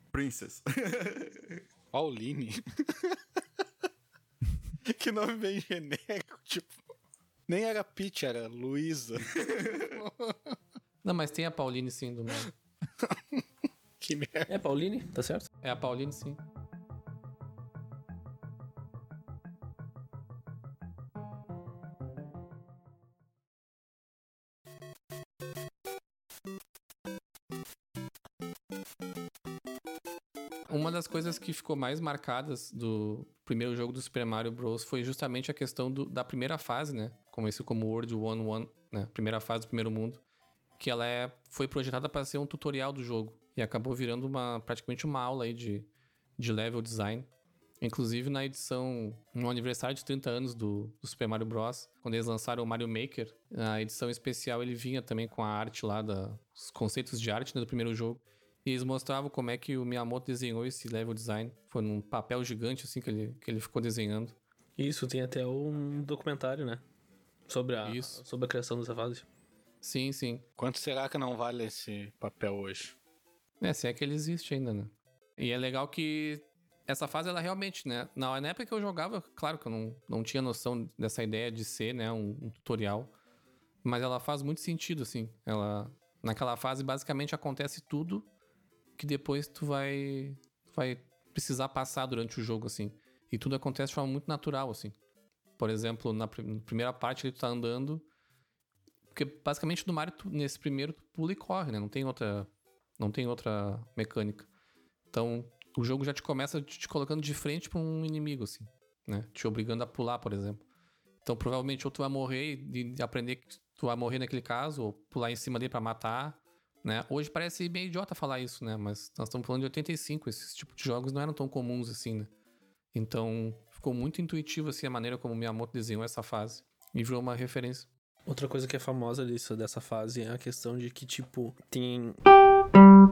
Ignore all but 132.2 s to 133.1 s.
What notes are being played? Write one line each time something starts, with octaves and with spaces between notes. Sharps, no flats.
G4
G3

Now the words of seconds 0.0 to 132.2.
Princess. Pauline. que nome bem genérico, tipo. Nem era Peach, era Luísa. Não, mas tem a Pauline sim do Mario. que merda. É Pauline, tá certo? É a Pauline sim. Uma das coisas que ficou mais marcadas do primeiro jogo do Super Mario Bros. foi justamente a questão do- da primeira fase, né? Conhecido como World 1-1, né? Primeira fase do primeiro mundo. Que ela é, foi projetada para ser um tutorial do jogo. E acabou virando uma, praticamente uma aula aí de, de level design. Inclusive na edição, no aniversário de 30 anos do, do Super Mario Bros., quando eles lançaram o Mario Maker, a edição especial ele vinha também com a arte lá, da, os conceitos de arte né, do primeiro jogo. E eles mostravam como é que o Miyamoto desenhou esse level design. Foi num papel gigante assim que ele, que ele ficou desenhando. Isso, tem até um documentário, né? Sobre a, Isso. sobre a criação dessa fase. Sim, sim. Quanto será que não vale esse papel hoje? É, se é que ele existe ainda, né? E é legal que essa fase, ela realmente, né? Na, época que eu jogava, claro que eu não, não tinha noção dessa ideia de ser, né, um, um tutorial. Mas ela faz muito sentido, assim. Ela. Naquela fase, basicamente, acontece tudo que depois tu vai. vai precisar passar durante o jogo, assim. E tudo acontece de forma muito natural, assim. Por exemplo, na, pri- na primeira parte ele tá andando. Porque basicamente no Mario, tu- nesse primeiro, tu pula e corre, né? Não tem outra. Não tem outra mecânica. Então, o jogo já te começa te, colocando de frente pra um inimigo, assim, né? Te obrigando a pular, por exemplo. Então, provavelmente, ou tu vai morrer e aprender que tu vai morrer naquele caso, ou pular em cima dele pra matar, né? Hoje parece meio idiota falar isso, né? Mas nós estamos falando de 85, esses tipos de jogos não eram tão comuns assim, né? Então, ficou muito intuitivo, assim, a maneira como o Miyamoto desenhou essa fase. E virou uma referência. Outra coisa que é famosa disso, dessa fase é a questão de que, tipo, tem,